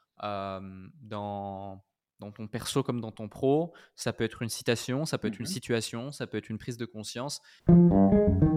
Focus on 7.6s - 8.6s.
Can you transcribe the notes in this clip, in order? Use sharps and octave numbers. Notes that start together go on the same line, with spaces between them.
F3
G2
G#3
F#2
D#3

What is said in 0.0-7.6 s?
dans dans ton perso comme dans ton pro. Ça peut être une citation, ça peut être une mhm. situation, ça peut être une prise de conscience,